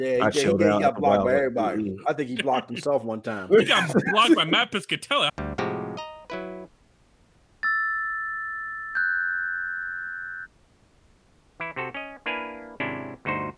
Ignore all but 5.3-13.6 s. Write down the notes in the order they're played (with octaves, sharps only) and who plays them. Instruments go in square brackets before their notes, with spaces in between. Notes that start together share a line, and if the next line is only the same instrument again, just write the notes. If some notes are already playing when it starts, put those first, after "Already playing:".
[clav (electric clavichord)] D2 G3
A2 C3 F3 G#3 F#4 G4
D#5 A#5
F#3 E4 B4
[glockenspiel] E6 A6
F#6 G6
[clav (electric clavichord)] E3 E4
C3 C4 F#4 A4
C#4 D#5
A#3 D4 E4 B4 F5 G#5
G#1 C3 C#4 D4 E4
G1 D2 D#4 F#4 C5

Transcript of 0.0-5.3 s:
Yeah, he, I got- he, chilled he out got blocked by everybody. Mm. I think he blocked himself one time. He got blocked by Matt Piscatella.